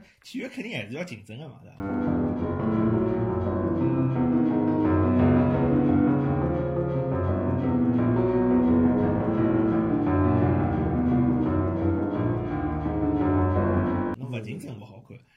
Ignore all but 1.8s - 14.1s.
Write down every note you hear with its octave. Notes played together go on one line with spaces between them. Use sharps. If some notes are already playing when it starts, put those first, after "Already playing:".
Already playing: G2
E2
E1
F2
F#1
A2
A#1
F#3
A#2
F#2
G1
E3
C3
C3
E2
D#3
G#2
D#3
F#2
B2
C#2
C#3
E2
D3
G2
C#3
D#2
F3
C#3
F3
C3
F#2
G1
C3
E2
A#2
A#1
F#3
B2
E2
F#1
G#2
A1
A2
B1
A2
A1
D3
F#2
A#2
C2
D#2
F1
B2
C2
D#3
F#2
E3
G2
G#2
A#1
D3
D#2
D#3
G#2
D3
F#2
F#2
G1
F2